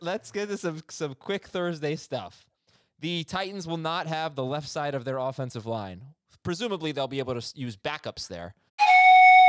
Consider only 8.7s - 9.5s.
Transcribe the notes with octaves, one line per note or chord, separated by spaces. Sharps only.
G#5
F#5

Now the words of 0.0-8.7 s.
Let's get to some some quick Thursday stuff. The Titans will not have the left side of their offensive line. Presumably, they'll be able to use backups there,